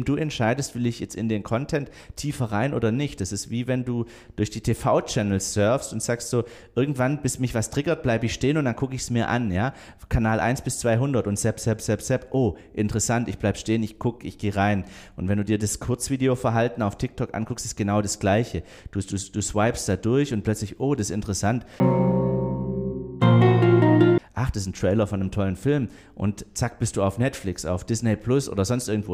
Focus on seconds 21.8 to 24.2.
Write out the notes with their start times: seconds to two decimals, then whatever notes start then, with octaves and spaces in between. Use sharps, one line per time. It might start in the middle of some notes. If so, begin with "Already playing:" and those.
Already playing: C2 C3 F#3 C4 C#5
23.21 A#2 F3 A#3 C5
23.42 F#4
23.62 F4
23.82 D#4
24.01 F4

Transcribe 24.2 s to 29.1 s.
Ach, das ist ein Trailer von einem tollen Film. Und zack, bist du auf Netflix, auf Disney Plus oder sonst irgendwo.